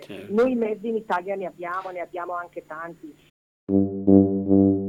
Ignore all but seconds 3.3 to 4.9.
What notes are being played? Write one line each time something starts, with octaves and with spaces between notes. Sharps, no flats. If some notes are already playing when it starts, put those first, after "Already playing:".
G2
G2
G2